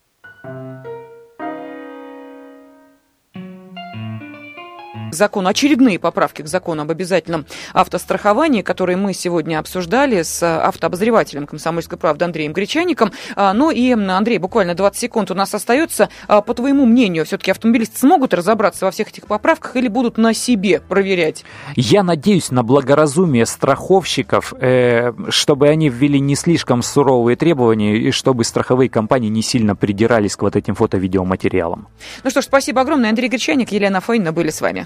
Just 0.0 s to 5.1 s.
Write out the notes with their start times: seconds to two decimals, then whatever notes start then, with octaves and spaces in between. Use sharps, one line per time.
0.24 F#6
0.44 C3
0.84 A#4
1.39 C#4 D#4 B4 F5
3.36 F#3
3.77 F5
3.93 A2
4.21 D4
4.34 D5
4.57 F4
4.79 G#5
4.94 A2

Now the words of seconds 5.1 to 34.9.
закону, очередные поправки к закону об обязательном автостраховании, которые мы сегодня обсуждали с автообозревателем «Комсомольской правды» Андреем Гречаником. А, ну и, Андрей, буквально 20 секунд у нас остается. А, по твоему мнению, все-таки автомобилисты смогут разобраться во всех этих поправках или будут на себе проверять? Я надеюсь на благоразумие страховщиков, э, чтобы они ввели не слишком суровые требования и чтобы страховые компании не сильно придирались к вот этим фото-видеоматериалам. Ну что ж, спасибо огромное. Андрей Гречаник, Елена Фойна были с вами.